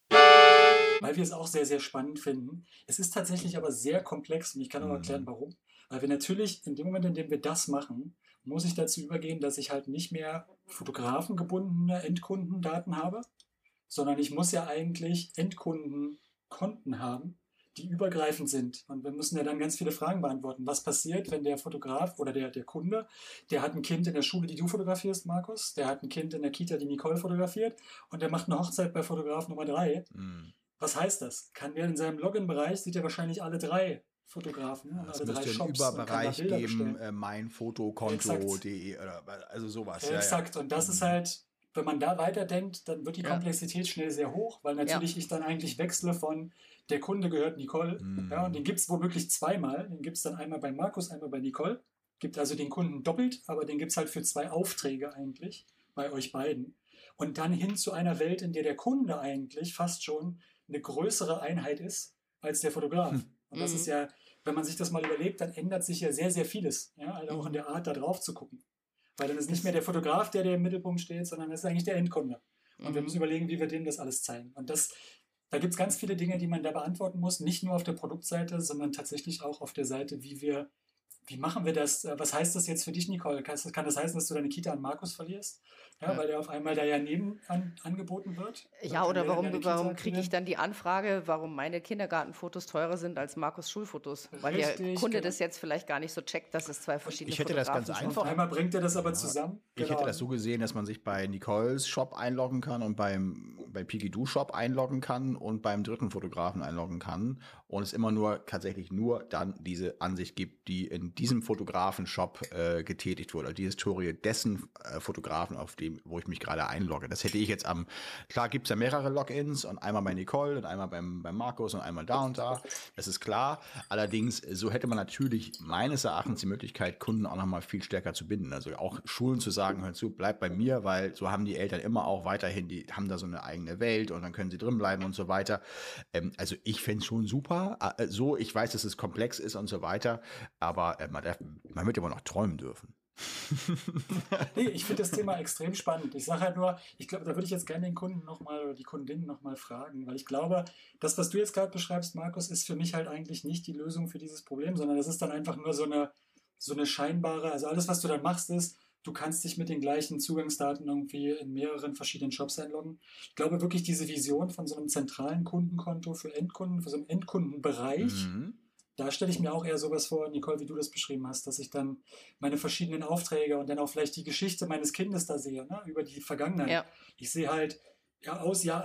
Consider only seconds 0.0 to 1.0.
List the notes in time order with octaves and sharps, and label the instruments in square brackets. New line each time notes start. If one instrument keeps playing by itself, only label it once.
[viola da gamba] G#4 A4 [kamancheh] D5 F#5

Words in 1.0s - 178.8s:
weil wir es auch sehr, sehr spannend finden. Es ist tatsächlich aber sehr komplex und ich kann auch Mhm. erklären, warum. Weil wir natürlich in dem Moment, in dem wir das machen, muss ich dazu übergehen, dass ich halt nicht mehr fotografengebundene Endkundendaten habe, sondern ich muss ja eigentlich Endkundenkonten haben, die übergreifend sind. Und wir müssen ja dann ganz viele Fragen beantworten. Was passiert, wenn der Fotograf oder der, der Kunde, der hat ein Kind in der Schule, die du fotografierst, Markus, der hat ein Kind in der Kita, die Nicole fotografiert und der macht eine Hochzeit bei Fotograf Nummer drei. Hm. Was heißt das? Kann der in seinem Login-Bereich, sieht er wahrscheinlich alle drei Fotografen, ne? Es alle drei müsste einen Shops Überbereich geben, äh, meinfotokonto.de oder also sowas. Ja, Ja, ja. exakt. Und das ist halt, wenn man da weiterdenkt, dann wird die Ja. Komplexität schnell sehr hoch, weil natürlich ich dann eigentlich wechsle von der Kunde gehört Nicole. Mhm. Ja, und den gibt's womöglich zweimal. Den gibt's dann einmal bei Markus, einmal bei Nicole. Gibt also den Kunden doppelt, aber den gibt's halt für zwei Aufträge eigentlich bei euch beiden. Und dann hin zu einer Welt, in der der Kunde eigentlich fast schon eine größere Einheit ist als der Fotograf. Hm. Und das Mhm. ist ja, wenn man sich das mal überlegt, dann ändert sich ja sehr, sehr vieles. Ja, also Mhm. auch in der Art, da drauf zu gucken. Weil dann ist nicht mehr der Fotograf, der, der im Mittelpunkt steht, sondern das ist eigentlich der Endkunde. Und wir Mhm. müssen überlegen, wie wir dem das alles zeigen. Und das, da gibt es ganz viele Dinge, die man da beantworten muss, nicht nur auf der Produktseite, sondern tatsächlich auch auf der Seite, wie wir, wie machen wir das? Äh, Was heißt das jetzt für dich, Nicole? Kann das, kann das heißen, dass du deine Kita an Markus verlierst? Ja, Ja. weil der auf einmal da ja neben an, angeboten wird? Ja, Kann oder der warum, warum kriege ich dann die Anfrage, warum meine Kindergartenfotos teurer sind als Markus Schulfotos? Weil der Richtig, Kunde genau. das jetzt vielleicht gar nicht so checkt, dass es zwei verschiedene Ich hätte das ganz sind. einfach- Auf einmal bringt er das aber zusammen. Ich Genau. hätte das so gesehen, dass man sich bei Nicoles Shop einloggen kann und beim bei Pigidoo Shop einloggen kann und beim dritten Fotografen einloggen kann und es immer nur tatsächlich nur dann diese Ansicht gibt, die in diesem Fotografen-Shop äh, getätigt wurde, die Historie dessen äh, Fotografen, auf dem, wo ich mich gerade einlogge. Das hätte ich jetzt am, klar gibt's ja mehrere Logins und einmal bei Nicole und einmal beim, beim Markus und einmal da und da. Das ist klar. Allerdings, so hätte man natürlich meines Erachtens die Möglichkeit, Kunden auch nochmal viel stärker zu binden. Also auch Schulen zu sagen, hör zu, bleib bei mir, weil so haben die Eltern immer auch weiterhin, die haben da so eine eigene Welt und dann können sie drin bleiben und so weiter. Ähm, also ich fänd's schon super. Äh, so, ich weiß, dass es komplex ist und so weiter, aber man, darf, man wird ja wohl noch träumen dürfen. Nee, ich finde das Thema extrem spannend. Ich sage halt nur, ich glaube, da würde ich jetzt gerne den Kunden nochmal oder die Kundin nochmal fragen, weil ich glaube, das, was du jetzt gerade beschreibst, Markus, ist für mich halt eigentlich nicht die Lösung für dieses Problem, sondern das ist dann einfach nur so eine, so eine scheinbare, also alles, was du dann machst, ist, du kannst dich mit den gleichen Zugangsdaten irgendwie in mehreren verschiedenen Shops einloggen. Ich glaube wirklich, diese Vision von so einem zentralen Kundenkonto für Endkunden, für so einen Endkundenbereich, Mhm. Da stelle ich mir auch eher sowas vor, Nicole, wie du das beschrieben hast, dass ich dann meine verschiedenen Aufträge und dann auch vielleicht die Geschichte meines Kindes da sehe, ne, über die Vergangenheit. Ja. Ich sehe halt, ja, aus Jahr